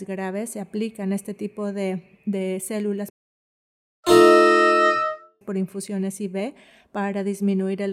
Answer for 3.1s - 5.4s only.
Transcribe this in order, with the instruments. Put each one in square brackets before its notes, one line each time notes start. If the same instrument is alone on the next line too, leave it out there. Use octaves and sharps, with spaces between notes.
[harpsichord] A3 D#4 F4 [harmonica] D#5 E6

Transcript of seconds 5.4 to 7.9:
por infusiones IV para disminuir el